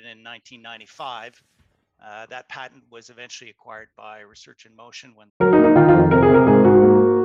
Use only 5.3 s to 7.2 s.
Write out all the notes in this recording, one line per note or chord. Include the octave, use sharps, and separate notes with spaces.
F#3 A#4
D#4
A#3
D#4
D#3 F4
F4
F2
C3 A#4
G#4
C3
A#4
G#2 G#4
G#2 F#4
A#3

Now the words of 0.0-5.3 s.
in 1995. Uh, that patent was eventually acquired by Research in Motion when